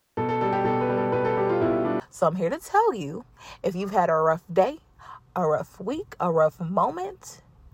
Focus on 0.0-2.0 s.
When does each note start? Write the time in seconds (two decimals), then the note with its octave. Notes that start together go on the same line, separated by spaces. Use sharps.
0.17 B2 A4
0.29 A4
0.41 G3 A4
0.53 G4
0.64 B2 A4
0.81 B4
0.89 G3
0.97 A4
1.12 B2 B4
1.25 A4
1.37 G3 G4
1.49 F4
1.61 B2 E4
1.85 G3 D4